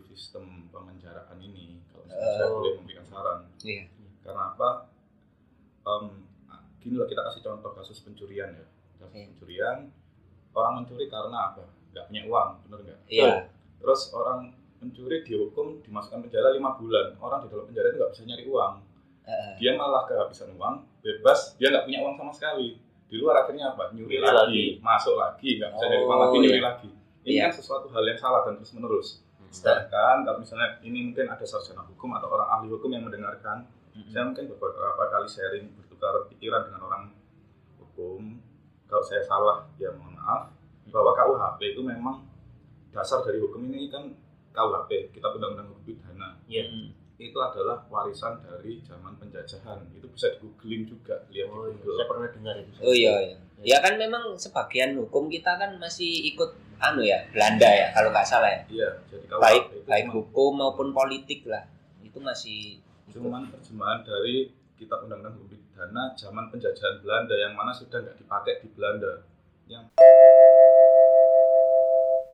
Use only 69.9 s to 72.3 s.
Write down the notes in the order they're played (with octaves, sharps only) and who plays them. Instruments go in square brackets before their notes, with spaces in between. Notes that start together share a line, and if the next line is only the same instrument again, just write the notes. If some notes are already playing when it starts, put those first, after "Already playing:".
[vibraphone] C5 E5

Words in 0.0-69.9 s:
sistem pemenjaraan ini. Kalau misalnya saya boleh memberikan saran, Iya. karena apa? Em, gini loh kita kasih contoh kasus pencurian ya kasus Iya. pencurian orang mencuri karena apa nggak punya uang bener nggak Iya. terus orang mencuri dihukum dimasukkan penjara lima bulan orang di dalam penjara itu nggak bisa nyari uang Dia malah kehabisan uang bebas dia nggak punya uang sama sekali. Di luar akhirnya apa? Nyuri lagi, lagi. masuk lagi nggak bisa nyari uang Oh, lagi nyuri iya. lagi. Ini Iya. kan sesuatu hal yang salah dan terus menerus Hmm. sedangkan kalau misalnya ini mungkin ada sarjana hukum atau orang ahli hukum yang mendengarkan saya mungkin beberapa kali sharing bertukar pikiran dengan orang hukum. Kalau saya salah ya mohon maaf. Bahwa KUHP itu memang dasar dari hukum ini kan KUHP kita undang-undang hukum pidana. Iya. Itu adalah warisan dari zaman penjajahan itu bisa di googling juga lihat Oh, di iya. Google saya pernah dengar itu. Oh iya iya. Ya kan memang sebagian hukum kita kan masih ikut anu ya Belanda ya kalau nggak salah ya. iya jadi KUHP Baik itu baik hukum maupun politik lah. Itu masih cuman terjemahan dari kitab undang-undang hukum pidana zaman penjajahan Belanda yang mana sudah nggak dipakai di Belanda yang